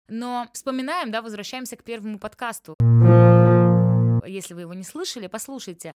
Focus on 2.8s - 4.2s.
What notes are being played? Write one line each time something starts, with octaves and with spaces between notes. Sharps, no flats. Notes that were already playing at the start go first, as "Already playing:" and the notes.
Already playing: A#2
F3